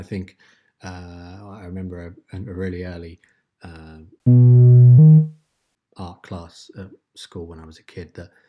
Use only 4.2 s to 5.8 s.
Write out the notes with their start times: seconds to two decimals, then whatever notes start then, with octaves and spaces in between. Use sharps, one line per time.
4.26 B2
4.98 D#3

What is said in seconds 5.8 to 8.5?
art class at school when I was a kid that